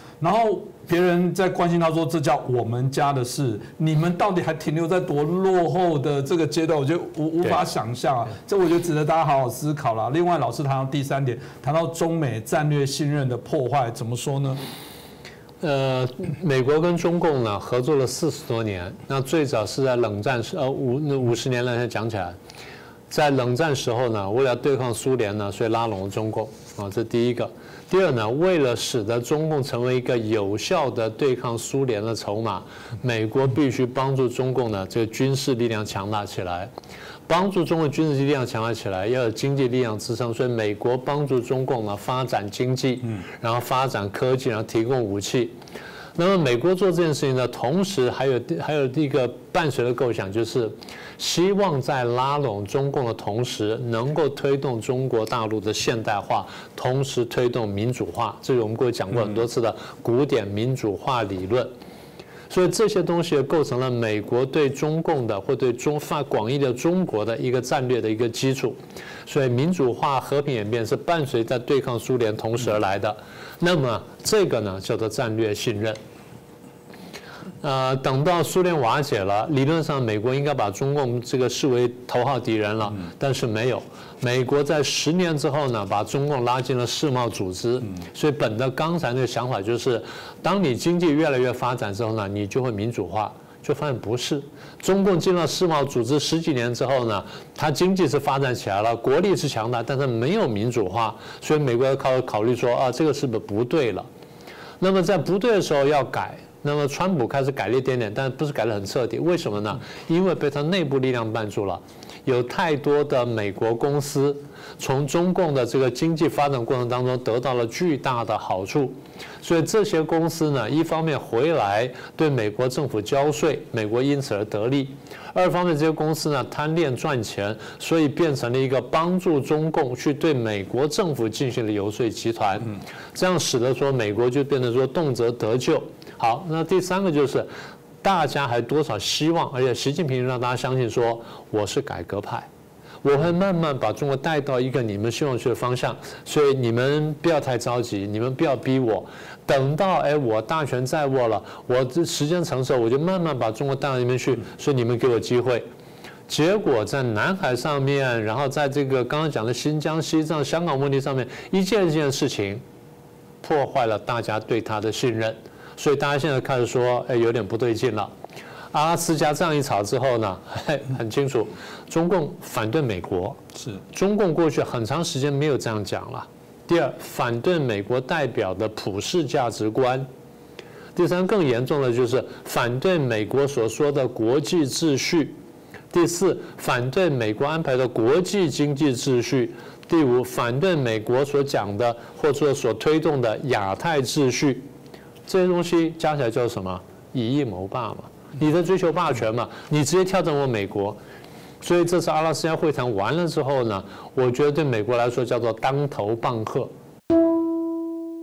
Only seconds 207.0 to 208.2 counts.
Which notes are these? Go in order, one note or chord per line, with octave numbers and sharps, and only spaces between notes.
E4